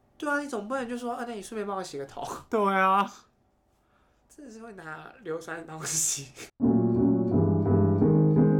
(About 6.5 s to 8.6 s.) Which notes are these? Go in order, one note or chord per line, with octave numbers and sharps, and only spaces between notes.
A#2 F#3 A3 C#4
A#2 F#3 A3 C#4
G2 E3 G#3
G2 E3 G#3
D#3 G#3 C4
D#3 G#3 C4